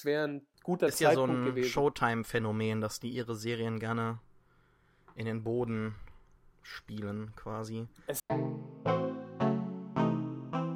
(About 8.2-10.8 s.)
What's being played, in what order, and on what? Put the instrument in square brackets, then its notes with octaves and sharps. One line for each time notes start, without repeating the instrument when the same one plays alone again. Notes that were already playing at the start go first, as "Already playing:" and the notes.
[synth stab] C3 D#3 A3
A2 E3 C4 F#4 C5
C#3 F#3 A3
C3 E3 A3 D#4
E3 C4